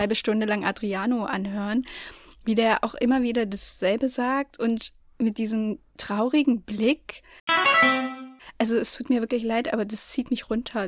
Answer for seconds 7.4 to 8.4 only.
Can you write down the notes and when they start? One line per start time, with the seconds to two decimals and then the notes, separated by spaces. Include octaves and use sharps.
7.49 E4
7.57 F#4
7.66 C#5
7.74 E5
7.82 C4